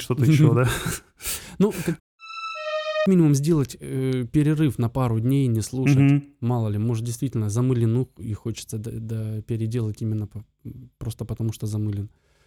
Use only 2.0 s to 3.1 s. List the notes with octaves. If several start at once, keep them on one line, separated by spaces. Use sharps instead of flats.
E6
D#5